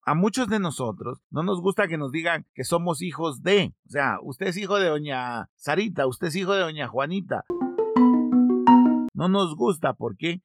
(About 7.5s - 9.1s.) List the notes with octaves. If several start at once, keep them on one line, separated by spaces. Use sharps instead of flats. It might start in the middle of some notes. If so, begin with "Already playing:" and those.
Already playing: F4
C4
A4
B3 B5
D#4
B3
F#4
B3 A#5
D#4